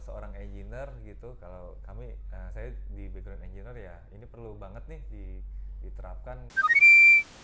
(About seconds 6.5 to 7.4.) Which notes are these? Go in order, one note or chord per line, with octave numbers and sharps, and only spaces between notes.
G6
D#6
A#6
C#7
D7